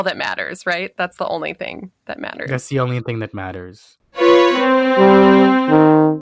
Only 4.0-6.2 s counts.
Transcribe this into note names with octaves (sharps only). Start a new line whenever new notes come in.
F4 B4 C#5
C4
G3
D#3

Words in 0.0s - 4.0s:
that matters, right? That's the only thing that matters. That's the only thing that matters.